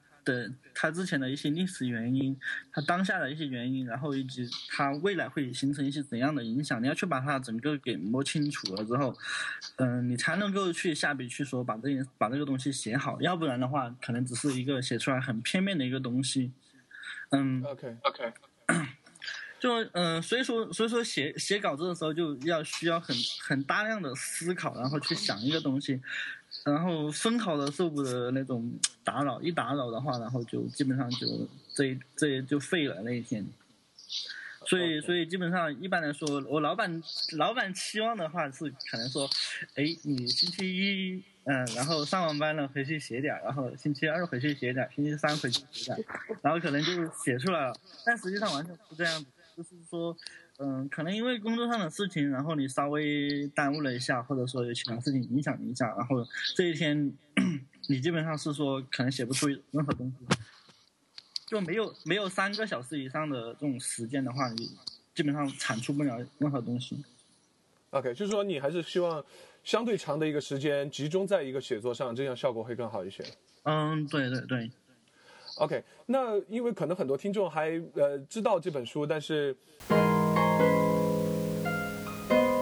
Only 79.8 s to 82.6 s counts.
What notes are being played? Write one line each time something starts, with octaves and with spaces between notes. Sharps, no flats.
G#2 E3 G#4 A#4 D#5 C6
C5 G#5 A#5 C#6
C#4 B4 C5
F5
D#6
B3 C5 D#5